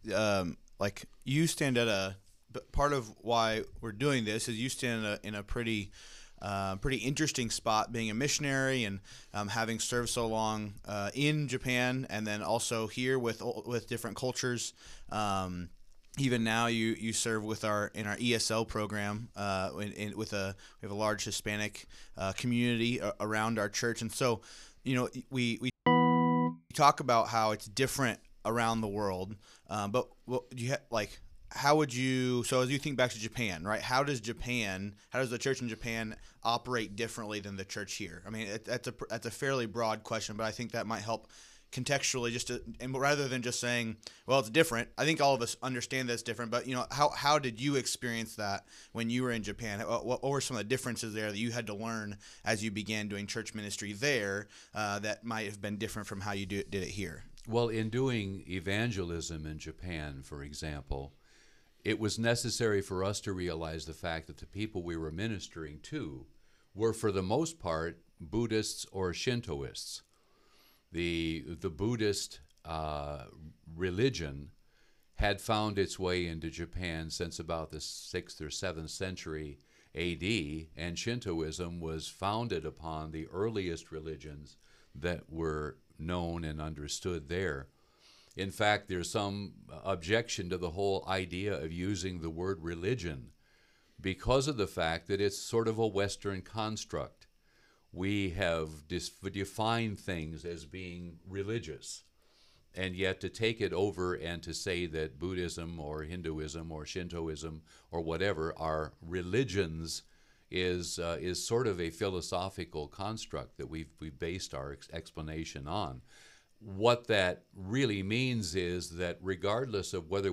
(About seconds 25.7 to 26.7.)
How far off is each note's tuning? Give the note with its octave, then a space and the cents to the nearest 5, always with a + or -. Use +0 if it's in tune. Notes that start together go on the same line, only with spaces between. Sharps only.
E3 +0 B3 +0 B5 +0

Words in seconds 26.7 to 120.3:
talk about how it's different around the world um, but you ha- like how would you so as you think back to Japan right how does Japan how does the church in Japan operate differently than the church here? I mean it, that's a that's a fairly broad question but I think that might help contextually just to, and rather than just saying well it's different i think all of us understand that it's different but you know how, how did you experience that when you were in japan? What, what were some of the differences there that you had to learn as you began doing church ministry there uh, that might have been different from how you do, did it here? Well in doing evangelism in japan for example it was necessary for us to realize the fact that the people we were ministering to were for the most part buddhists or shintoists the the Buddhist uh, religion had found its way into Japan since about the sixth or seventh century A.D., and Shintoism was founded upon the earliest religions that were known and understood there. In fact, there's some objection to the whole idea of using the word religion because of the fact that it's sort of a Western construct we have defined things as being religious. And yet, to take it over and to say that Buddhism or Hinduism or Shintoism or whatever are religions is, uh, is sort of a philosophical construct that we've, we've based our ex- explanation on. What that really means is that regardless of whether